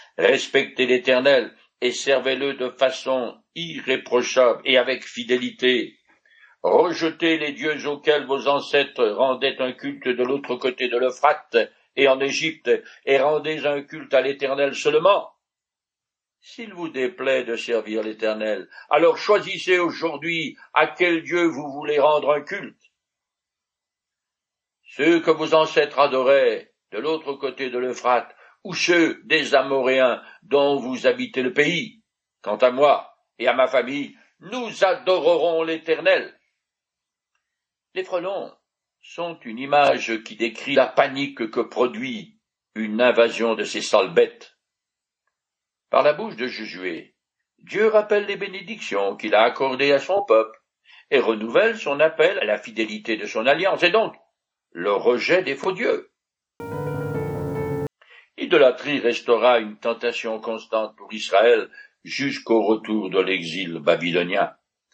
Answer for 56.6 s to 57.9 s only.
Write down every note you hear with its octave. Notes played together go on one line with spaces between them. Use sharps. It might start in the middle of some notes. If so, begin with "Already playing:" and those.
Already playing: A1 G2 A#4
D3 B4
A#4
A1
A#4
F2 A4
F#1
C#3 A4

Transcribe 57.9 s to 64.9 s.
L'idolâtrie restera une tentation constante pour Israël jusqu'au retour de l'exil babylonien.